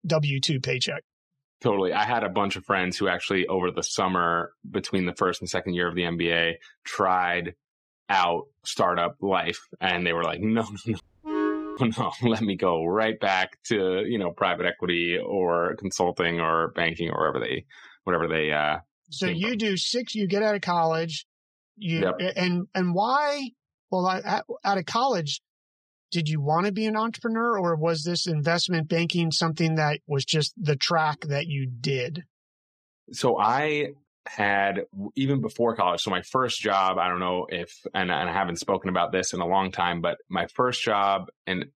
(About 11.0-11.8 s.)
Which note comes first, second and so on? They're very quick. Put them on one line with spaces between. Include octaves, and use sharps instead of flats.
D#4 G#4 F#4